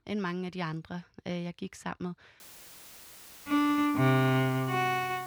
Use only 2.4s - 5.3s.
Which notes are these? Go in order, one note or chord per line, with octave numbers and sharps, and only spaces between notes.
D4
C3
F#4